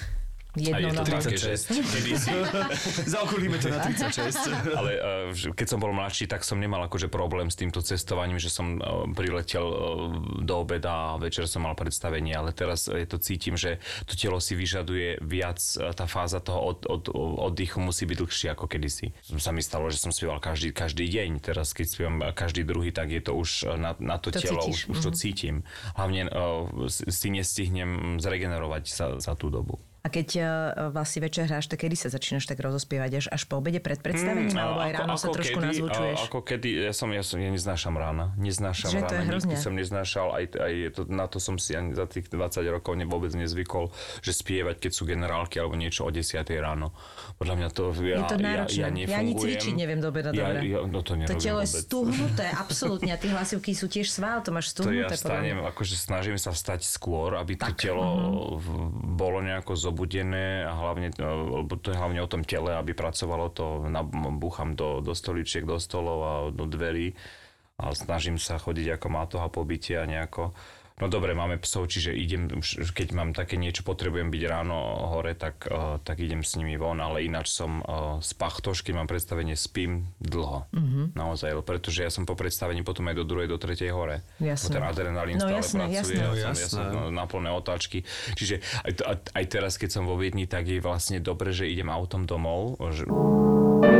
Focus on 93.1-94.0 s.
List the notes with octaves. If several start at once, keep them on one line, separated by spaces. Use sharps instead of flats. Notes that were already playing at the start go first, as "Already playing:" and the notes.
Already playing: D2 D3 F3 G#3
F#3 A#3 D5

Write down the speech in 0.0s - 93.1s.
Jednou je to nohou. také, že 36. kedysi, Zaokulíme to na 36. Ale že keď som bol mladší, tak som nemal akože problém s týmto cestovaním, že som uh, priletel uh, do obeda a večer som mal predstavenie, ale teraz je to cítim, že to telo si vyžaduje viac, tá fáza toho od, od, oddychu musí byť dlhšia ako kedysi. Sa mi stalo, že som spieval každý, každý deň, teraz keď spievam každý druhý, tak je to už na, na to, To telo, cítiš, už, už to cítim. Hlavne uh, si nestihnem zregenerovať za, za tú dobu. A keď uh, vlastne večer hráš, tak kedy sa začínaš tak rozospievať? Až, až po obede pred predstavením? Mm, alebo aj ako- ráno sa ako trošku kedy, nazvučuješ? Ako kedy, ja som, ja som, ja neznášam rána. Neznášam Že to je rána, hrozne. nikdy som neznášal, aj, aj to, na to som si ani za tých 20 rokov ne, vôbec nezvykol, že spievať, keď sú generálky alebo niečo o 10 ráno. Podľa mňa to, ja, je to náročné. ja, ja, ja ani cvičiť neviem dobre na ja, dobre. ja, no to, to telo je vôbec. stuhnuté, absolútne. A tie hlasivky sú tiež sval, to máš To ja stuhnuté. podľa mňa. stanem, akože snažím sa vstať skôr, aby to Tak, telo mhm. v- bolo nejako zobudené a hlavne, e, lebo to je hlavne o tom tele, aby pracovalo to, búcham do, do stoličiek, do stolov a do dverí a snažím sa chodiť ako mátoha po byte a nejako No dobre, máme psov, čiže idem, už keď mám také niečo, potrebujem byť ráno hore, tak, uh, tak idem s nimi von, ale ináč som uh, z pachtoš, keď mám predstavenie, spím dlho. Mhm. Mm-hmm. Naozaj, pretože ja som po predstavení potom aj do druhej, do tretej hore. Jasné. Ten adrenalín No stále jasné, pracuje, jasné. ja, No som, ja som na- plné otáčky. Čiže aj, aj, teraz, keď som vo Viedni, tak je vlastne dobre, že idem autom domov, že,